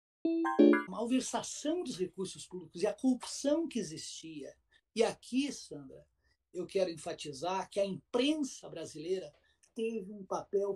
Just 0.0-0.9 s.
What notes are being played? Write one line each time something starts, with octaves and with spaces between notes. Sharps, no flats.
E4
G5 A#5 C6 G6 G#6
A3 D4 F4 G4 G#4 C#5
B5 D6 F6 F#6 G#6 C7